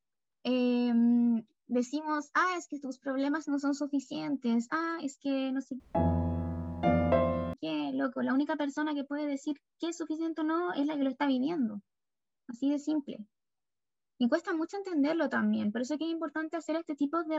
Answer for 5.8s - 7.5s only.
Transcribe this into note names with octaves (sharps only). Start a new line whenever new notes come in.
F2 E3 B3 E5 G#5
F2 E3 B3 D5 F5
C5 E5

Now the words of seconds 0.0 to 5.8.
em, decimos, ah, es que tus problemas no son suficientes, ah, es que no sé